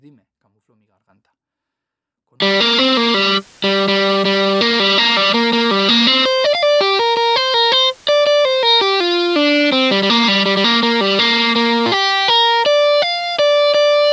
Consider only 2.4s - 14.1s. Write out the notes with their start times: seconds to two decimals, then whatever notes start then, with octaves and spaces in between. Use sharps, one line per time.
2.42 G3
2.60 A#3
2.78 C4
2.97 A#3
3.14 G3
3.64 G3
3.88 G3
4.25 G3
4.61 A#3
4.80 G3
4.98 A#3
5.17 G3
5.34 A#3
5.53 A#3
5.71 G3
5.89 A#3
6.07 C4
6.26 C5
6.44 D5
6.55 F5
6.63 D5
6.81 G4
6.99 A#4
7.17 A#4
7.36 C5
7.54 A#4
7.72 C5
8.08 D5
8.27 D5
8.45 C5
8.63 A#4
8.81 G4
9.00 F4
9.36 D4
9.72 C4
9.91 G3
10.03 G3
10.10 A#3
10.28 G3
10.46 G3
10.57 G3
10.64 A#3
10.83 A#3
11.01 G3
11.19 A#3
11.56 A#3
11.86 F4
11.92 G4
12.28 A#4
12.66 D5
13.02 F5
13.39 D5
13.74 D5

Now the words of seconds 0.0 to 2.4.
dime, camufló mi garganta. Con